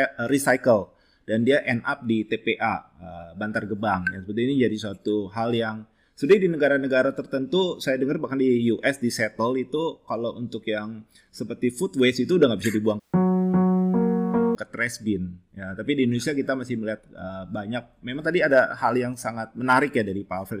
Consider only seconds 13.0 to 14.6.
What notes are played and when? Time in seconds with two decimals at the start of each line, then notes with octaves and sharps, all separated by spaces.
13.14 F#3
13.54 F#3
13.94 A#3
14.34 A#3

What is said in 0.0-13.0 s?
recycle, dan dia end up di TPA uh, eh, Bantar Gebang. Yang seperti ini jadi suatu hal yang sudah di negara-negara tertentu saya dengar bahkan di US di settle itu kalau untuk yang seperti food waste itu udah nggak bisa dibuang